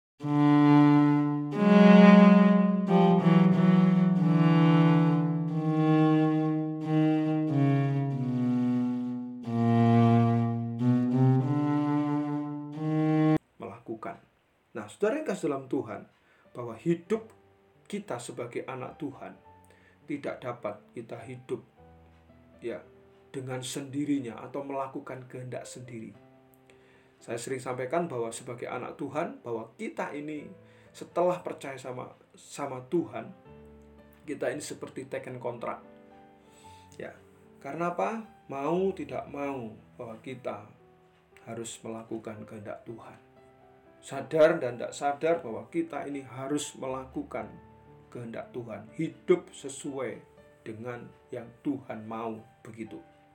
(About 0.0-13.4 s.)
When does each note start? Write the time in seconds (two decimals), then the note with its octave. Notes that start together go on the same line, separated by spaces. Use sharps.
0.25 D3
1.56 F#3 G#3
2.88 F3 G3
3.21 E3 F#3
3.54 E3 F#3
4.20 D3 E3
5.53 D#3
6.84 D#3
7.51 C#3
8.16 B2
9.48 A#2
10.80 B2
11.12 C3
11.45 D3
12.77 D#3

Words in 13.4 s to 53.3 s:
melakukan. Nah, saudara yang kasih dalam Tuhan bahwa hidup kita sebagai anak Tuhan tidak dapat kita hidup ya dengan sendirinya atau melakukan kehendak sendiri. Saya sering sampaikan bahwa sebagai anak Tuhan bahwa kita ini setelah percaya sama sama Tuhan kita ini seperti taken kontrak. Ya. Karena apa? Mau tidak mau bahwa kita harus melakukan kehendak Tuhan. Sadar dan tidak sadar bahwa kita ini harus melakukan kehendak Tuhan, hidup sesuai dengan yang Tuhan mau begitu.